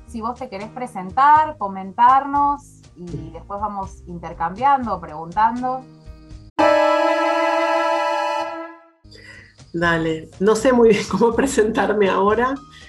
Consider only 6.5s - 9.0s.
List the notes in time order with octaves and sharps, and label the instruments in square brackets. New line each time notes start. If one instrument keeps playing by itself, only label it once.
[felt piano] D#4 D5 [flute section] E4 [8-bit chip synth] G#5 A5 B5